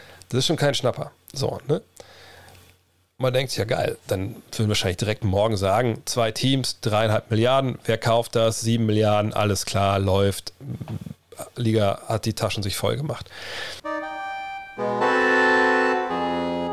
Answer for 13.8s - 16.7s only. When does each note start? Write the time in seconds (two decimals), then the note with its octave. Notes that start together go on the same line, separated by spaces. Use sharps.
13.85 D#4 D5
14.02 G5
14.78 B2 G#3 B3
15.01 C4 F#4 A4 B4 A5
16.10 F2 G#4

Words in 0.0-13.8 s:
das ist schon kein Schnapper. So, ne? Man denkt sich ja geil, dann würden wir wahrscheinlich direkt morgen sagen, zwei Teams, dreieinhalb Milliarden, wer kauft das? Sieben Milliarden, alles klar, läuft. Liga hat die Taschen sich voll gemacht.